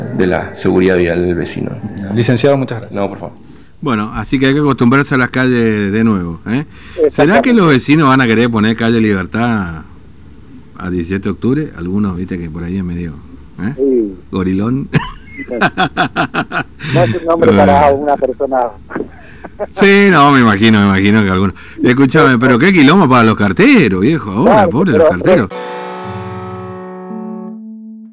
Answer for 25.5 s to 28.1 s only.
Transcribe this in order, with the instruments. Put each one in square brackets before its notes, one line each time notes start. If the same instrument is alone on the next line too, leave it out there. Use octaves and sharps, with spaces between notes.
[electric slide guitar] F#3 A4 [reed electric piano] B4
[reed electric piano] G2 A#2
A3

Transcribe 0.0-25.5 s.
de la seguridad vial del vecino. Licenciado muchas gracias. No por favor bueno, así que hay que acostumbrarse a las calles de nuevo. ¿eh? ¿Será que los vecinos van a querer poner calle Libertad a 17 de octubre? Algunos, viste, que por ahí es medio ¿eh? gorilón. No es un nombre para una persona Sí, no, me imagino, me imagino que algunos. Escúchame, pero qué quilombo para los carteros, viejo, ahora, pobre los carteros.